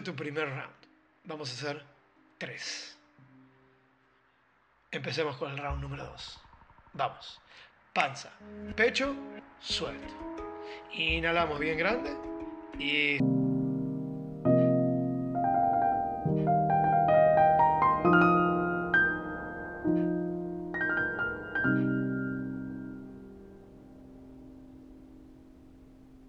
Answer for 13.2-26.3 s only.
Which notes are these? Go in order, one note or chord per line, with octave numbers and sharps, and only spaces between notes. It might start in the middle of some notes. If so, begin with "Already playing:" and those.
Already playing: C3 D#3 G3 A#3
C3 F3 A#3 D#5
F5
G5
F5
G5
F5
G5
F5
D#3 G3 D#4
F5
G5
G5
F5
D#5
F5
G5
A#5
C6
F3 D#4 D#6
F6
D#6
G6
F3 D#4
A#6
G6
F6
G6
F6
G6
C3 G3 D#4 F6